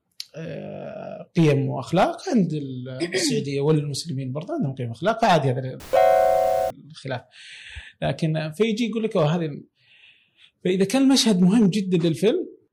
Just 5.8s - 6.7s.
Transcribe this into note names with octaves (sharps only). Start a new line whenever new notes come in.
C5 C#5 E5 F#5